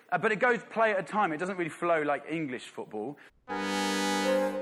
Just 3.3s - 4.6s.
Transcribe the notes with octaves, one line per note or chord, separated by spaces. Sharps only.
G2 B3 A#4 G#5
C5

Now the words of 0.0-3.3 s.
Uh, but it goes play at a time. It doesn't really flow like English football.